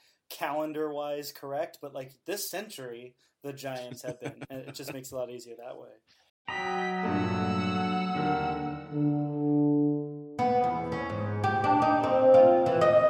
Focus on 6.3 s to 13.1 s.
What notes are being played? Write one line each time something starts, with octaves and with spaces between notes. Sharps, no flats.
F#3 D#5 G5 A#5 B6
G2 A#2 A3 F#5 E6
D#2 D3 A#4
D3
B3
E2
C#4
G#2
G4
D4
D#4
C4
F4
E3
D#5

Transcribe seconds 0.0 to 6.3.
calendar wise correct, but like this century, the Giants have been. it just makes it a lot easier that way.